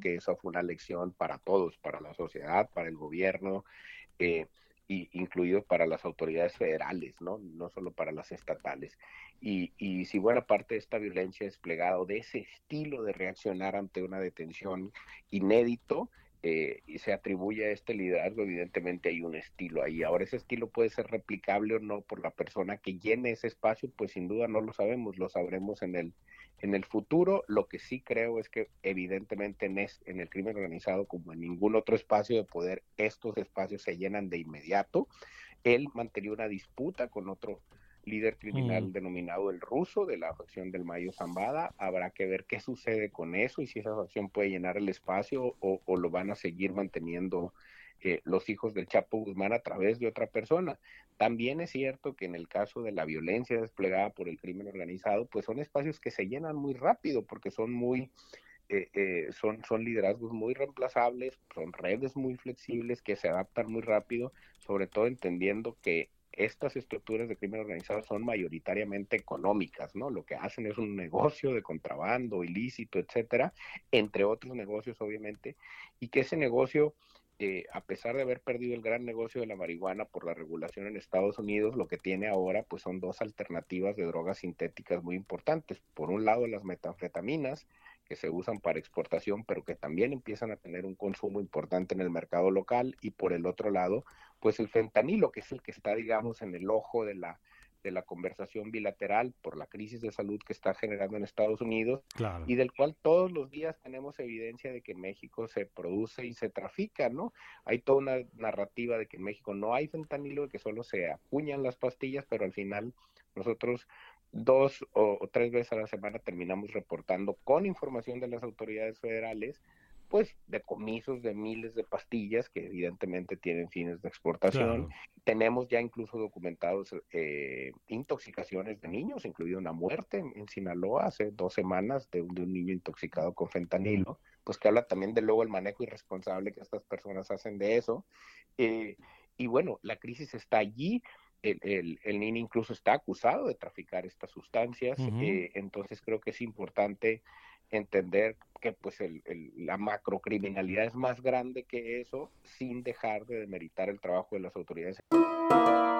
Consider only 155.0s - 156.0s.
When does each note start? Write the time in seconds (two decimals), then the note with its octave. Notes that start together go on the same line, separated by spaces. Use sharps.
155.12 E4 D#5
155.50 A#3 B4 D#5 E5
155.66 D5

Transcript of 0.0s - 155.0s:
que eso fue una lección para todos, para la sociedad, para el gobierno. Eh, y incluido para las autoridades federales, ¿no? No solo para las estatales. Y, y si buena parte de esta violencia desplegada de ese estilo de reaccionar ante una detención inédito, eh, y se atribuye a este liderazgo, evidentemente hay un estilo ahí. Ahora ese estilo puede ser replicable o no por la persona que llene ese espacio, pues sin duda no lo sabemos, lo sabremos en el en el futuro. Lo que sí creo es que evidentemente en, en el crimen organizado, como en ningún otro espacio de poder, estos espacios se llenan de inmediato. Él mantenía una disputa con otro líder criminal mm. denominado el ruso de la facción del Mayo Zambada. Habrá que ver qué sucede con eso y si esa facción puede llenar el espacio o, lo van a seguir manteniendo eh, los hijos del Chapo Guzmán a través de otra persona. También es cierto que en el caso de la violencia desplegada por el crimen organizado, pues son espacios que se llenan muy rápido porque son muy eh, eh, son, son liderazgos muy reemplazables, son redes muy flexibles que se adaptan muy rápido, sobre todo entendiendo que estas estructuras de crimen organizado son mayoritariamente económicas, ¿no? Lo que hacen es un negocio de contrabando, ilícito, etcétera, entre otros negocios, obviamente, y que ese negocio, eh, a pesar de haber perdido el gran negocio de la marihuana por la regulación en Estados Unidos, lo que tiene ahora, pues son dos alternativas de drogas sintéticas muy importantes. Por un lado, las metanfetaminas, que se usan para exportación, pero que también empiezan a tener un consumo importante en el mercado local, y por el otro lado, pues el fentanilo, que es el que está, digamos, en el ojo de la de la conversación bilateral por la crisis de salud que está generando en Estados Unidos y del cual todos los días tenemos evidencia de que en México se produce y se trafica, ¿no? Hay toda una narrativa de que en México no hay fentanilo, que solo se acuñan las pastillas, pero al final nosotros dos o, tres veces a la semana terminamos reportando con información de las autoridades federales pues decomisos de miles de pastillas que evidentemente tienen fines de exportación. Tenemos ya incluso documentados eh, intoxicaciones de niños, incluida una muerte en, Sinaloa hace dos semanas de un, niño intoxicado con fentanilo, pues que habla también de luego el manejo irresponsable que estas personas hacen de eso. Eh, y bueno, la crisis está allí, el, el, NIN incluso está acusado de traficar estas sustancias, eh, entonces creo que es importante entender que pues el, la macrocriminalidad es más grande que eso sin dejar de demeritar el trabajo de las autoridades